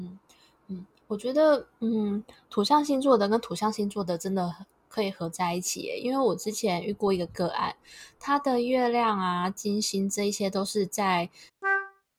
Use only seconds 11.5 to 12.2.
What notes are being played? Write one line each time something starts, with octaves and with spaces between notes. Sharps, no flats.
G4